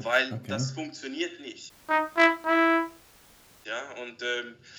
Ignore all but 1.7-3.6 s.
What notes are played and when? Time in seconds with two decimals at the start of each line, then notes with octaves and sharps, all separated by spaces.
1.89 D#4
2.17 E4
2.46 E4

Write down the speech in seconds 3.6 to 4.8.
Ja? Und, ähm,